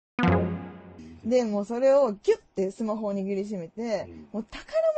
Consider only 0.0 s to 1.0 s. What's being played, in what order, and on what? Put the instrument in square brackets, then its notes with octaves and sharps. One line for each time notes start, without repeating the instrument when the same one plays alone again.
[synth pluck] B3
F3
F#2
G#3